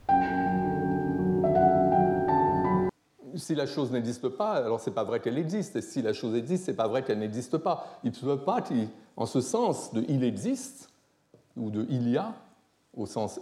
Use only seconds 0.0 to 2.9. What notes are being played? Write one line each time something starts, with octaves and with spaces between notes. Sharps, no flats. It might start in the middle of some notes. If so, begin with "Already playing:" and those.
F#2 G5
F#2
F#3
D3
F#2
F#2
F#3
D3
E5
F#2 F#5
F#2
F#3 G5
D3
F#2 A5
F#2
F#3 B5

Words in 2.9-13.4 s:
si la chose n'existe pas, alors c'est pas vrai qu'elle existe, et si la chose existe, c'est pas vrai qu'elle n'existe pas. Il ne peut pas, en ce sens de il existe ou de il y a, au sens